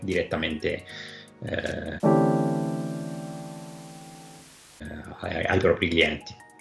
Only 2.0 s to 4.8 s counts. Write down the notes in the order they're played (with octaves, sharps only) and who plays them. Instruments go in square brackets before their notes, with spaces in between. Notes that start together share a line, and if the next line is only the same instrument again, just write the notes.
[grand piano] D3 E3 A3 C4 C#4 G4